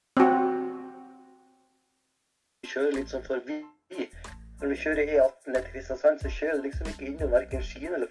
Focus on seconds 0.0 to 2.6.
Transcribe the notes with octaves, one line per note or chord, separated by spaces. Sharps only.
C4 F#4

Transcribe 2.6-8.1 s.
kjører litt sånn forbi. Når du kjører E18 til Kristiansand, så kjører du liksom ikke innom verken Skien eller